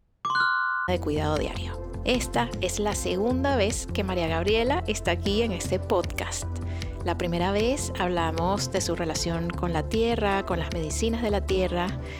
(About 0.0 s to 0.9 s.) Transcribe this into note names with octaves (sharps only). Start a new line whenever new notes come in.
D6
C6
F#6
F6